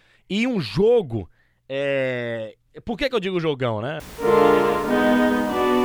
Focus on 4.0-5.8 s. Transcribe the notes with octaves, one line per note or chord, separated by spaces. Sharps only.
D3 G#3 D4 F4 A#4
G#3 B3 D#4
B3 D4 F#4 B4 D5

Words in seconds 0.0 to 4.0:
E um jogo é, por que, que eu digo jogão, né?